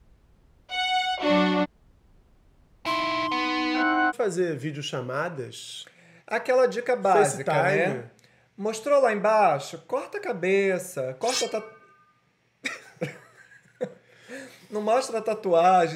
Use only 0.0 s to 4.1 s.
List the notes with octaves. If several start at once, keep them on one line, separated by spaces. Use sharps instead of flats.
F#5
F#3 D4 F#4
B1 D#4 E4 C6
B3
C4 E4 F#5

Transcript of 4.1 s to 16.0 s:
fazer videochamadas. Aquela dica básica, FaceTime. né? Mostrou lá embaixo, corta a cabeça, corta a tatu... Não mostra a tatuagem,